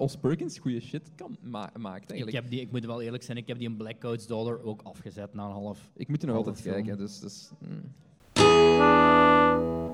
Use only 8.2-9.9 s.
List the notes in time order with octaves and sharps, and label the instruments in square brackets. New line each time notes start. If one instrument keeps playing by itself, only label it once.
[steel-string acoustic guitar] E2 E3 G#4
[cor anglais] D4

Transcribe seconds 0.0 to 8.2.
Os Perkins goede shit kan ma maakt. ik, Eigenlijk. heb die, ik moet wel eerlijk zijn, ik heb die een Blackouts Dollar ook afgezet na een half. Ik moet er nog altijd film. kijken, dus... dus mm. Dit